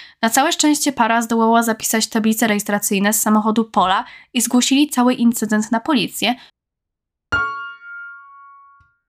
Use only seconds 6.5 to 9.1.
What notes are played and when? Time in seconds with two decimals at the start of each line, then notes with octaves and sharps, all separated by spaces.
7.32 C#6 F6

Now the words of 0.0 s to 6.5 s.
Na całe szczęście para zdołała zapisać tablice rejestracyjne z samochodu Pola i zgłosili cały incydent na policję,